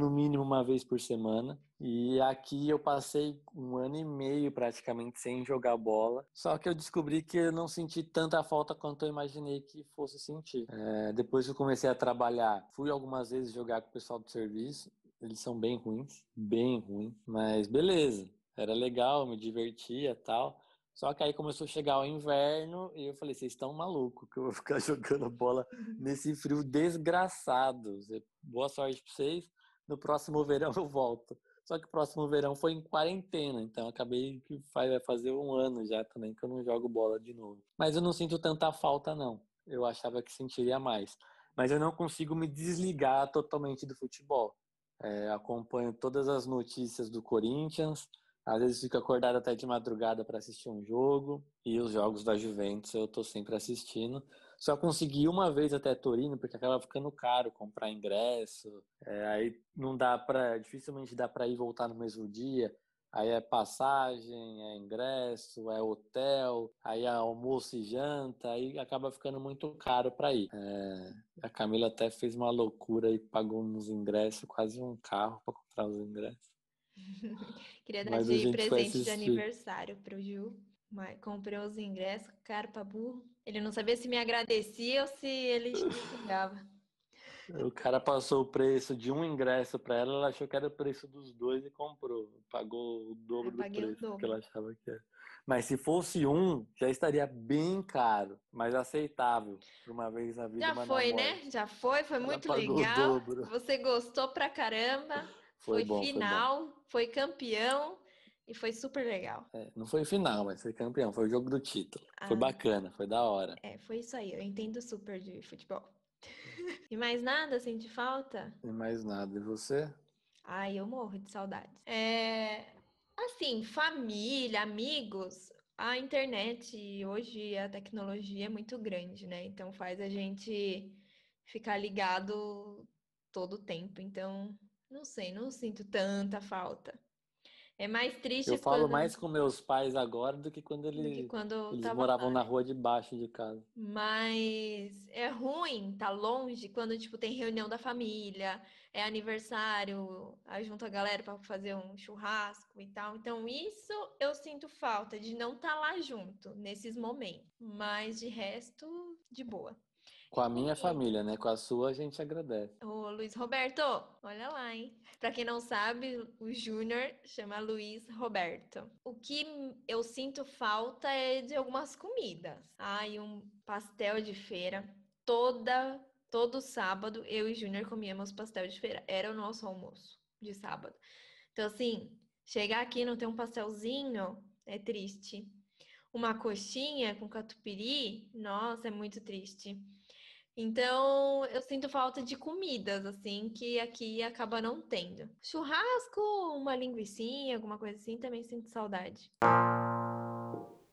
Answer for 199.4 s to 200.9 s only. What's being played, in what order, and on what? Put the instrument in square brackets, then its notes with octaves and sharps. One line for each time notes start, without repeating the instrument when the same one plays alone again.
[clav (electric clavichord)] A#2 F3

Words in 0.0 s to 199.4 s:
no mínimo uma vez por semana. E aqui eu passei um ano e meio praticamente sem jogar bola. Só que eu descobri que eu não senti tanta falta quanto eu imaginei que fosse sentir. É, depois que eu comecei a trabalhar, fui algumas vezes jogar com o pessoal do serviço. Eles são bem ruins, bem ruins, mas beleza era legal, me divertia tal. Só que aí começou a chegar o inverno e eu falei, vocês estão malucos que eu vou ficar jogando bola nesse frio desgraçado. Boa sorte para vocês. No próximo verão eu volto. Só que o próximo verão foi em quarentena, então acabei que vai fazer um ano já também que eu não jogo bola de novo. Mas eu não sinto tanta falta não. Eu achava que sentiria mais. Mas eu não consigo me desligar totalmente do futebol. É, acompanho todas as notícias do Corinthians, às vezes fico acordado até de madrugada para assistir um jogo. E os jogos da Juventus eu tô sempre assistindo. Só consegui uma vez até Torino, porque acaba ficando caro comprar ingresso. É, aí não dá para, dificilmente dá para ir voltar no mesmo dia. Aí é passagem, é ingresso, é hotel, aí é almoço e janta, aí acaba ficando muito caro para ir. É, a Camila até fez uma loucura e pagou uns ingressos, quase um carro para comprar os ingressos. Queria dar de presente de aniversário pro Ju. Mas comprei os ingressos, caro pra burro. Ele não sabia se me agradecia ou se ele xingava. O cara passou o preço de um ingresso para ela, ela achou que era o preço dos dois e comprou. Pagou o dobro do preço dobro. que ela achava que era. Mas se fosse um, já estaria bem caro, mas aceitável por uma vez na vida. Já foi, né? Já foi, foi ela muito legal. Você gostou pra caramba. Foi, foi bom, final, foi, foi, campeão e foi super legal. É, não foi final, mas foi campeão, foi o jogo do título. Ah, foi bacana, foi da hora. É, foi isso aí, eu entendo super de futebol. e mais nada, sente falta? E mais nada, e você? Ai, eu morro de saudades. É, assim, família, amigos, a internet hoje a tecnologia é muito grande, né? Então faz a gente ficar ligado todo o tempo. Então não sei, não sinto tanta falta. É mais triste Eu falo quando... mais com meus pais agora do que quando, ele... que quando eles moravam lá. na rua de baixo de casa. Mas é ruim tá longe quando tipo tem reunião da família, é aniversário, aí junta a galera para fazer um churrasco e tal. Então isso eu sinto falta de não estar tá lá junto nesses momentos. Mas de resto, de boa. Com a minha família, né? Com a sua a gente agradece. Ô, Luiz Roberto, olha lá, hein? Pra quem não sabe, o Júnior chama Luiz Roberto. O que eu sinto falta é de algumas comidas. Ai, um pastel de feira. Toda, todo sábado, eu e Júnior comíamos pastel de feira. Era o nosso almoço de sábado. Então, assim, chegar aqui e não ter um pastelzinho é triste. Uma coxinha com catupiry, nossa, é muito triste. Então, eu sinto falta de comidas, assim, que aqui acaba não tendo. Churrasco, uma linguiçinha, alguma coisa assim, também sinto saudade.